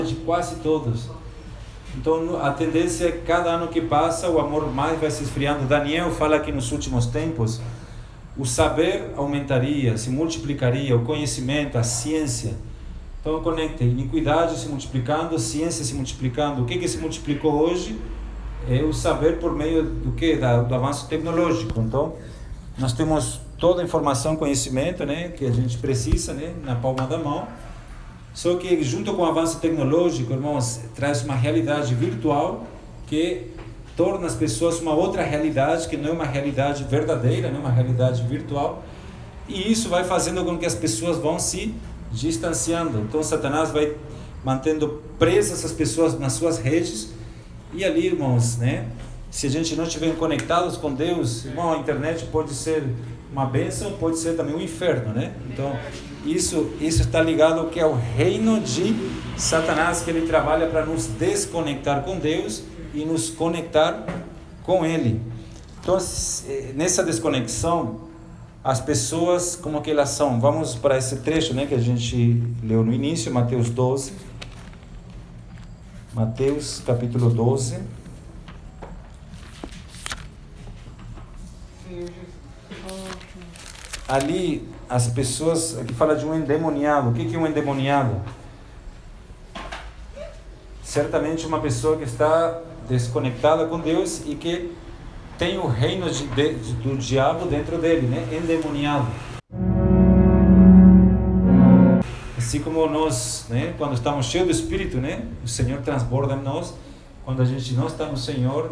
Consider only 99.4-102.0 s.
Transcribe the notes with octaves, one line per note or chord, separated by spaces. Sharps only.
C2 F#2 A2 F#3
B2 F3 F#3 A3 A#3 C4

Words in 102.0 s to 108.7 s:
Assim como nós, né? quando estamos cheios do Espírito, né? o Senhor transborda em nós. Quando a gente não está no Senhor,